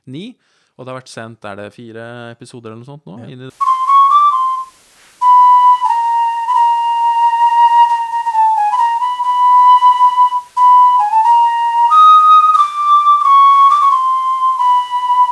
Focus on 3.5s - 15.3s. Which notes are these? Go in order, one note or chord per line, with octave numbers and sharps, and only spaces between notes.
C#6
C6
C#6
D6
C6
B5
A5
A#5
B5
A#5
A#5
A#5
A#5
A5
G#5
B5
A#5
B5
B5
B5
G#5
A5
A#5
D#6
D#6
D6
D6
C#6
D6
C#6
C6
B5